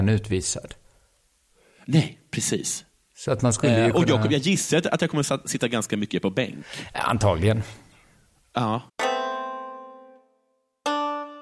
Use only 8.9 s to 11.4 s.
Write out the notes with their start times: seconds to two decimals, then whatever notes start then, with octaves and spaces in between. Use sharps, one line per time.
8.99 A3 B3 C4
10.86 D4